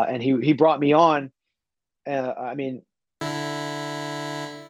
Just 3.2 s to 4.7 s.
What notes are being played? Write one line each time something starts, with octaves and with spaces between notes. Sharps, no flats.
D3 E4